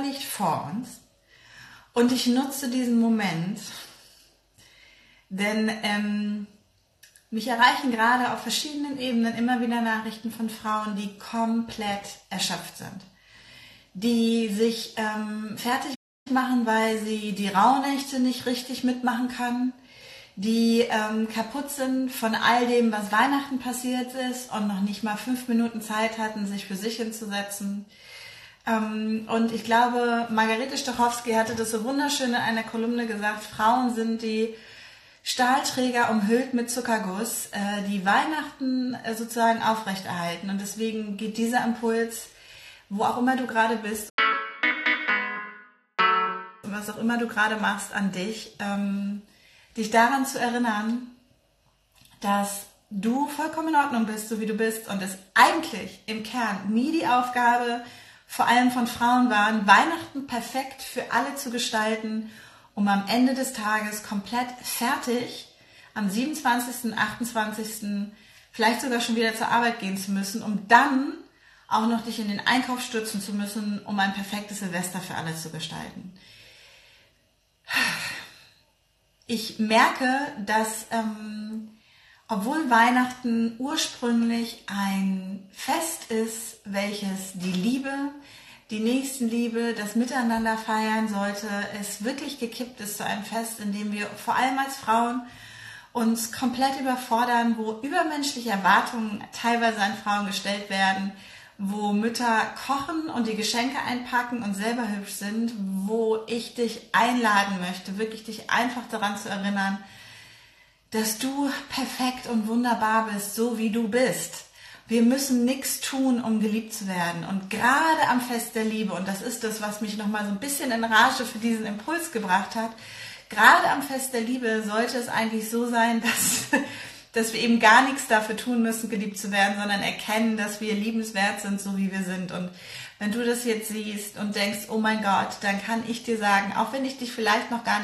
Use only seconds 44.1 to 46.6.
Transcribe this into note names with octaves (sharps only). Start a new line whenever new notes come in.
A3 C#4
B3 D#4
B3 D#4
G#3 B3
F#3 A3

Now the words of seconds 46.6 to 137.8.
und was auch immer du gerade machst, an dich, ähm, dich daran zu erinnern, dass du vollkommen in Ordnung bist, so wie du bist und es eigentlich im Kern nie die Aufgabe vor allem von Frauen waren, Weihnachten perfekt für alle zu gestalten, um am Ende des Tages komplett fertig am 27., 28., vielleicht sogar schon wieder zur Arbeit gehen zu müssen, um dann auch noch dich in den Einkauf stürzen zu müssen, um ein perfektes Silvester für alle zu gestalten. Ich merke, dass ähm, obwohl Weihnachten ursprünglich ein Fest ist, welches die Liebe, die Nächstenliebe, das Miteinander feiern sollte, es wirklich gekippt ist zu einem Fest, in dem wir vor allem als Frauen uns komplett überfordern, wo übermenschliche Erwartungen teilweise an Frauen gestellt werden, wo Mütter kochen und die Geschenke einpacken und selber hübsch sind, wo ich dich einladen möchte, wirklich dich einfach daran zu erinnern, dass du perfekt und wunderbar bist, so wie du bist. Wir müssen nichts tun, um geliebt zu werden. Und gerade am Fest der Liebe, und das ist das, was mich nochmal so ein bisschen in Rage für diesen Impuls gebracht hat, gerade am Fest der Liebe sollte es eigentlich so sein, dass, dass wir eben gar nichts dafür tun müssen, geliebt zu werden, sondern erkennen, dass wir liebenswert sind, so wie wir sind. Und wenn du das jetzt siehst und denkst, oh mein Gott, dann kann ich dir sagen, auch wenn ich dich vielleicht noch gar